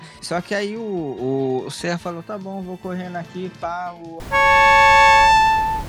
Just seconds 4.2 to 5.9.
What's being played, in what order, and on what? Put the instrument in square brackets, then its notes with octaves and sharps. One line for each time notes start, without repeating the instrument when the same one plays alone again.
[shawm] C#5 [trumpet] A5